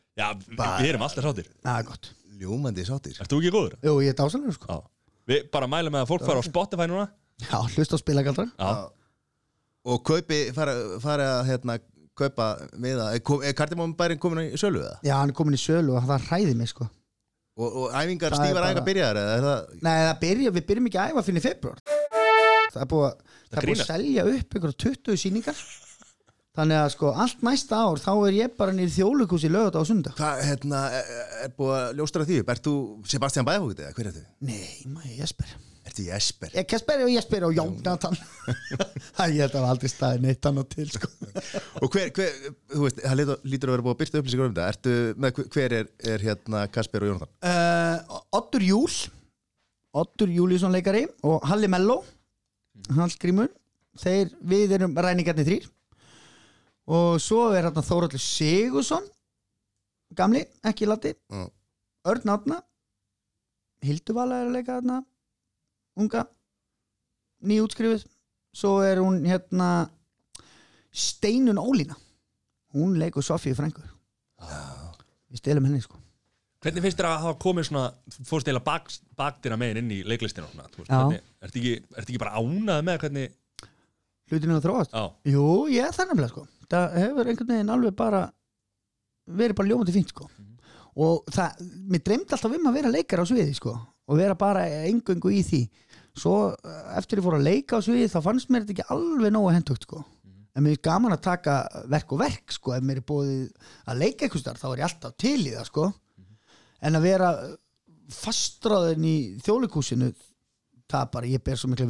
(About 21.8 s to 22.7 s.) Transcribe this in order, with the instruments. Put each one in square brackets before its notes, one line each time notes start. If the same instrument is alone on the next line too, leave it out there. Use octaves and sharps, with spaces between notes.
[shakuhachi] D5
[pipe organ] A4 [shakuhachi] E5
[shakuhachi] E5